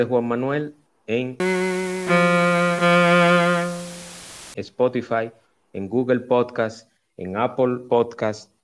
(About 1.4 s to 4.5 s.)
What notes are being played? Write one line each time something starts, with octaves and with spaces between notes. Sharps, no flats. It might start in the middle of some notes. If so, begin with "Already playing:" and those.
Already playing: F#3
F3
F3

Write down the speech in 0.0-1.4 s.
de Juan Manuel en